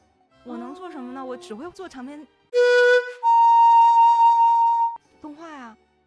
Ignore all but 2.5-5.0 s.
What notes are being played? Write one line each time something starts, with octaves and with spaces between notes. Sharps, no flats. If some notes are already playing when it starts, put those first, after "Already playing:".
B4
A#5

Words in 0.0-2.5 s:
我能做什么呢？我只会做长篇